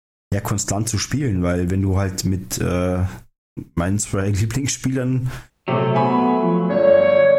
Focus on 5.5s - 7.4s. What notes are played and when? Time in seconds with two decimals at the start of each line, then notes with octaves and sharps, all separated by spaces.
5.68 C3 F#3 A3
5.94 B3 E5 G#5 B5
6.40 F3
6.69 G1 C#5 D5